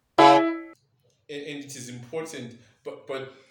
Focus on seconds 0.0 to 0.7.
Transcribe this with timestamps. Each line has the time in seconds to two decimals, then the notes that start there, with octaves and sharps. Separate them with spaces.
0.18 C#3 E4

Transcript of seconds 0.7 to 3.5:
and, and it is important. But but